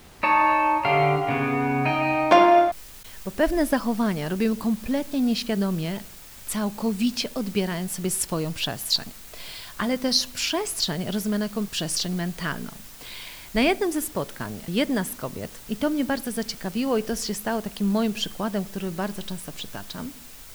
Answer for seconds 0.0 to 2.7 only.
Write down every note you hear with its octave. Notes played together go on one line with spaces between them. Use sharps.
D#4 C#5 A5
D3 G4 F5
C#3 B3
D#4 D#5 G5
F4 F5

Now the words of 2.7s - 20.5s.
Bo pewne zachowania robimy kompletnie nieświadomie, całkowicie odbierając sobie swoją przestrzeń. Ale też przestrzeń rozumiana jako przestrzeń mentalną. Na jednym ze spotkań jedna z kobiet, i to mnie bardzo zaciekawiło, i to się stało takim moim przykładem, który bardzo często przytaczam,